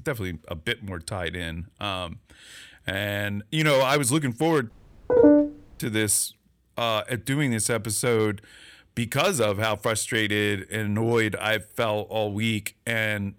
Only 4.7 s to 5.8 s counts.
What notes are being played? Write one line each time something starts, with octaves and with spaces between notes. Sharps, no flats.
B4
A#4
D4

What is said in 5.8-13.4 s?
to this uh, at doing this episode because of how frustrated and annoyed I felt all week, and